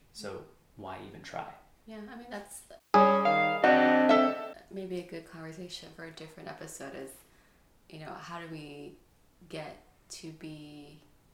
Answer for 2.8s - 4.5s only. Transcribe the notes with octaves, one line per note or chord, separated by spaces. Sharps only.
G3 C#4 G#4
D#3 F5
C4 D4 F#4 D#5
A4 E5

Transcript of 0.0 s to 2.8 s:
So, why even try? Yeah, I mean that's